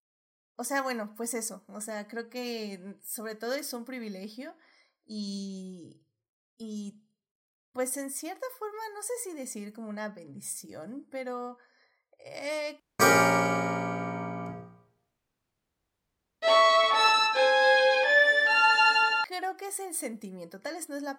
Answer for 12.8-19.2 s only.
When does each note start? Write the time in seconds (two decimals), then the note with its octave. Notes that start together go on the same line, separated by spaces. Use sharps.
13.00 A#1 C#4 G4 A#4 A#5
16.43 E5 C#6
16.93 A5 E6
17.34 C5 G#5
18.06 D5 A6
18.47 A5 F6